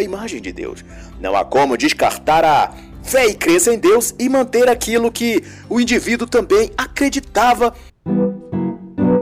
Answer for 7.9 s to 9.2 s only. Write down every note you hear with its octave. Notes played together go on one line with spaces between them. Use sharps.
E3 G3 B3 E4
C#3 F#3 A#3 E4
B2 F#3 B3 D4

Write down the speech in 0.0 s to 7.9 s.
à imagem de Deus. Não há como descartar a fé e crença em Deus e manter aquilo que o indivíduo também acreditava